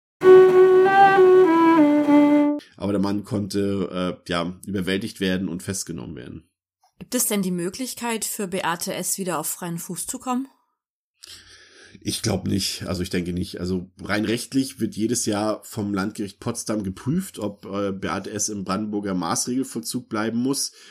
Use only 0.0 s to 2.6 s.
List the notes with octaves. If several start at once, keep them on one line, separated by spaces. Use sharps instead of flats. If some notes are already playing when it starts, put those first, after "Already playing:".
F#4
F#4
G4
F#4
E4
D4
D4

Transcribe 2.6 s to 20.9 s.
Aber der Mann konnte äh, ja überwältigt werden und festgenommen werden. Gibt es denn die Möglichkeit für Beate S. wieder auf freien Fuß zu kommen? Ich glaube nicht. Also ich denke nicht. Also rein rechtlich wird jedes Jahr vom Landgericht Potsdam geprüft, ob äh, Beate S. im Brandenburger Maßregelvollzug bleiben muss.